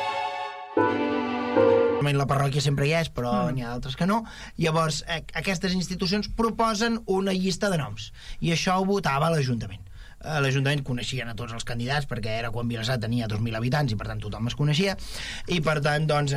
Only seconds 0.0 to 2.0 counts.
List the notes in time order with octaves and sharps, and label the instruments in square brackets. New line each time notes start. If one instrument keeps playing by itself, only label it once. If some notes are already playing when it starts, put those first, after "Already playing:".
Already playing: [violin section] G#4 C#5 F#5 A5
[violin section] B3 D4 G4 [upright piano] A4 B4
[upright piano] A#4 C5